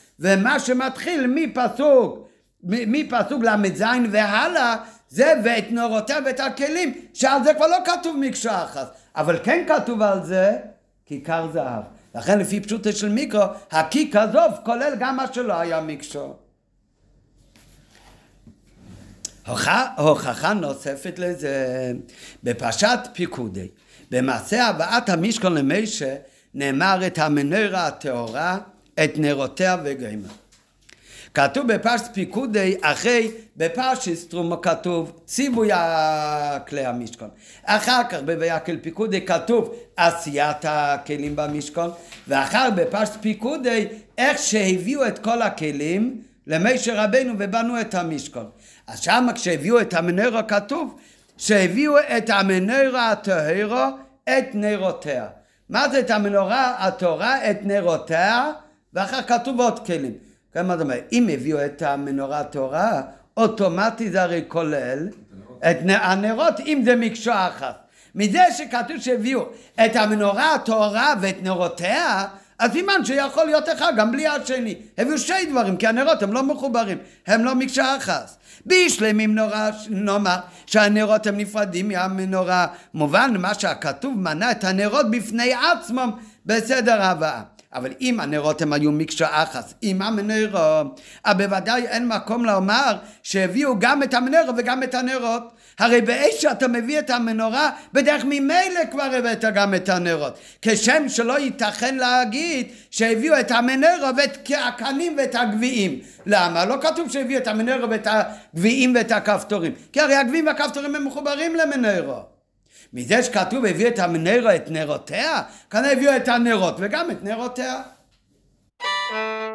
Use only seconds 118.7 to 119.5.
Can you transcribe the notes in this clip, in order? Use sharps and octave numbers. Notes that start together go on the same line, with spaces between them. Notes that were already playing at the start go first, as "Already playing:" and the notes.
D5 B5
A3